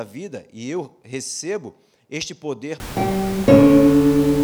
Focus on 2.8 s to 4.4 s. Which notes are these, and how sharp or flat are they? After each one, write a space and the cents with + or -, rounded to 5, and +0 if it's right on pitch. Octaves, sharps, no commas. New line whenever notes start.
G3 -30 G5 -20
D3 -10 C#4 +35 C#5 -15